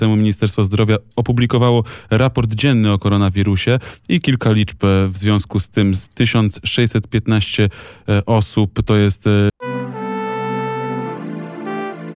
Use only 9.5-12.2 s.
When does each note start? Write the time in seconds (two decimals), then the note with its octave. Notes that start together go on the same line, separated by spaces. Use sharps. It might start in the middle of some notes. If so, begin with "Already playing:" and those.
9.60 C3 G3 B3 B4
9.95 A4
10.97 E3 A3 D4 F4
11.66 G4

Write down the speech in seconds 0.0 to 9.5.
temu Ministerstwo Zdrowia opublikowało raport dzienny o koronawirusie i kilka liczb e, w związku z tym. Z 1615 e, osób to jest,